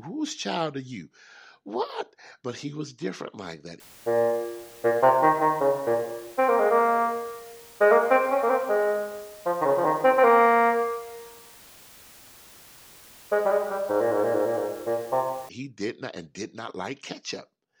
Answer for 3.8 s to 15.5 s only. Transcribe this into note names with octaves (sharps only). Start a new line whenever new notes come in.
A#2
A#2
C3
D#3
D#3
C#3
A#2
C4
A#3
G#3
A#3
G#3
A#3
C4
C#4
A#3
C4
G#3
F3
D#3
C#3
F3
D#3
C4
C4
A#3
G#3
G3
G#3
G3
G#2
A#2
G#2
A#2
G#2
A#2
G#2
A#2
C3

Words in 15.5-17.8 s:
He did not and did not like ketchup.